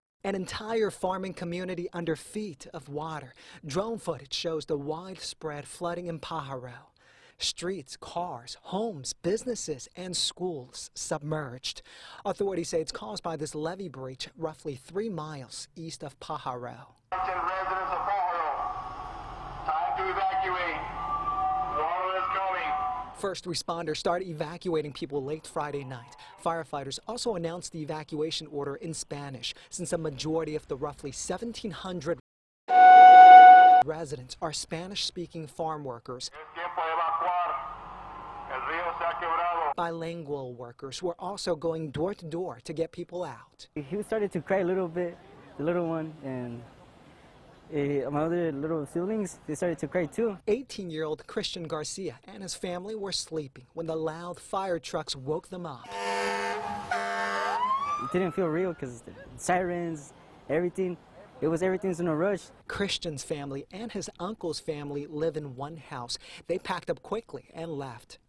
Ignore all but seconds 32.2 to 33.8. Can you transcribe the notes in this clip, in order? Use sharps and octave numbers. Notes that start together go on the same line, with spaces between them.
F#5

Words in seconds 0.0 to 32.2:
An entire farming community under feet of water. Drone footage shows the widespread flooding in Pajaro. Streets, cars, homes, businesses, and schools submerged. Authorities say it's caused by this levee breach roughly three miles east of Pajaro. Residents of Pajaro, time to evacuate. Water is coming. First responders started evacuating people late Friday night. Firefighters also announced the evacuation order in Spanish, since a majority of the roughly 1,700